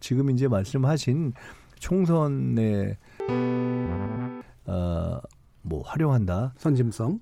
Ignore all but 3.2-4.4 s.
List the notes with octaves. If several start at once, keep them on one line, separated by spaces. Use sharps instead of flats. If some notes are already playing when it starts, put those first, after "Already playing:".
Already playing: G4 A4
B2 B3
F2
G2
A2
B2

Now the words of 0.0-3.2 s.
지금 이제 말씀하신 총선에